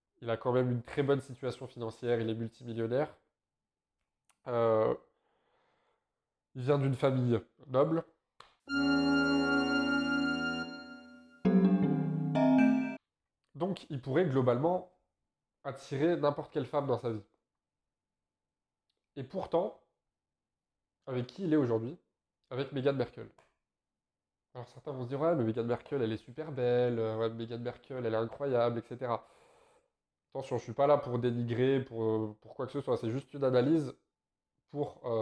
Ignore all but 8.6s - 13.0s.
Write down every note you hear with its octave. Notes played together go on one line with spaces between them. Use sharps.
E2 C#4 F6
F#3 G3 B3 G4 A4
D4
D#3 C4
C4 D#5 E5 G#5 A#5
A3 G6 D7 E7